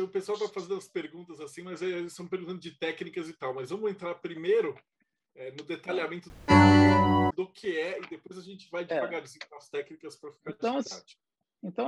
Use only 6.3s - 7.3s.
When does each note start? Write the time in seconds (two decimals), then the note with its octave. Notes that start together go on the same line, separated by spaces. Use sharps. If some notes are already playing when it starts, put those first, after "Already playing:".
6.48 G2 F#3 D4 B5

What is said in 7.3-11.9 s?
do que é e depois a gente vai é. devagarzinho é. as técnicas para ficar então, então,